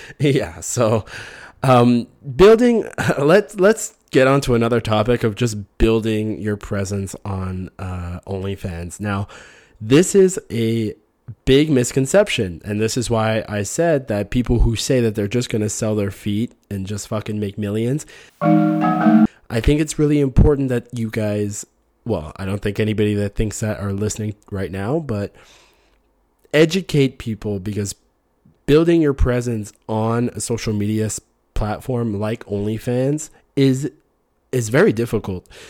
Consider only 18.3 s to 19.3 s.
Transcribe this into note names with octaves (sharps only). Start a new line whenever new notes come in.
E3 G#3 D#4
F3 G3 A#3 F#5
G#3 A3 D#4 E5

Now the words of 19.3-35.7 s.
I think it's really important that you guys, well, I don't think anybody that thinks that are listening right now, but educate people because building your presence on a social media platform like OnlyFans is is very difficult